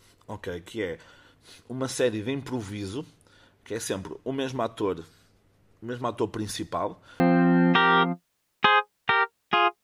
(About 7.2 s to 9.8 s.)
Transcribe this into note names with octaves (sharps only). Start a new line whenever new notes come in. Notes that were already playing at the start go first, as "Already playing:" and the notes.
Already playing: F3 C4
G4 A#4
G#4 C5
G4 A#4
F4 G#4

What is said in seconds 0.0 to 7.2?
ok, que é uma série de improviso, que é sempre o mesmo ator, o mesmo ator principal,